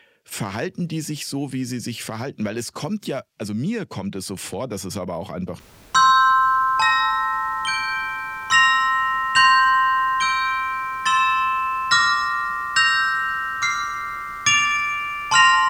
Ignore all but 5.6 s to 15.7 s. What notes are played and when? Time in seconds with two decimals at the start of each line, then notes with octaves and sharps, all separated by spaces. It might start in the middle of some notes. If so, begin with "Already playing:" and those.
5.95 C6 E6 G6
6.79 A5 E6 A#6
7.65 G6 D7 G7
8.50 C6 E6 A#6 F7
9.35 C6 G6 A#6 F7
10.20 E6 G6 D7 G7
11.06 C6 E6 A6 E7 G7
11.91 D6 F6 A#6
12.76 E6 G6 A#6 F7
13.62 D6 F6 C7
14.46 D6 A6 D7 F7
15.31 A5 C6 F6 A#6 F7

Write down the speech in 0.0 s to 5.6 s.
verhalten die sich so, wie sie sich verhalten? Weil es kommt ja, also mir kommt es so vor, das ist aber auch einfach